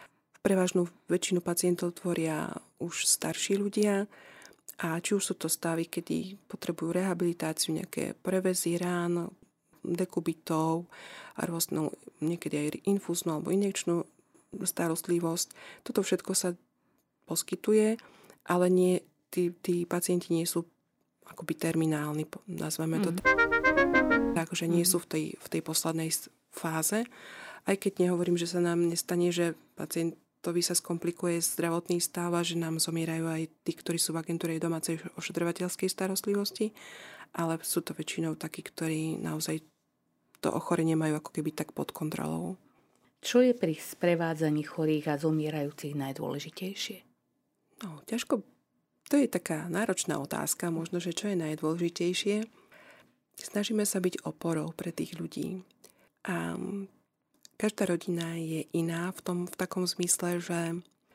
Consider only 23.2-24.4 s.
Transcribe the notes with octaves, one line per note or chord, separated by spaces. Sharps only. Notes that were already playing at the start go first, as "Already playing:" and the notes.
D#4 G4 C5
A#4
A#4
D#4 C5
C#4 F4 C#5
C4 D#4 C5
A#3 C#4 A#4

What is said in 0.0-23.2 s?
Prevažnú väčšinu pacientov tvoria už starší ľudia, a či už sú to stavy, kedy potrebujú rehabilitáciu, nejaké prevezy rán, dekubitov a rôznu, niekedy aj infúznu alebo injekčnú starostlivosť. Toto všetko sa poskytuje, ale nie, tí, tí pacienti nie sú akoby terminálni, nazveme to mm-hmm.